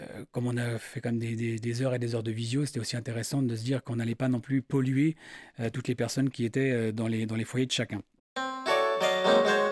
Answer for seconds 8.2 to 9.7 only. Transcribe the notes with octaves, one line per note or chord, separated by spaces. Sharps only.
C4
E4 F#4 A4 C#5 D5
F#3 D5 D#5 F5
F#3 G#3 A#3 C4 C#4 D#4
G#3 F#4 C5 C#5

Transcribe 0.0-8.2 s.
comme on a fait comme des, des, des, heures et des heures de visio, c'était aussi intéressant de se dire qu'on n'allait pas non plus polluer toutes les personnes qui étaient dans les dans les foyers de chacun.